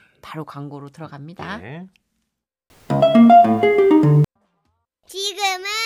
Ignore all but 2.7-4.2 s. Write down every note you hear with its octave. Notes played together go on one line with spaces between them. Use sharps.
C#2
E5
A#3
F5
A2
G#4
G4
D#4
D3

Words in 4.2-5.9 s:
지금은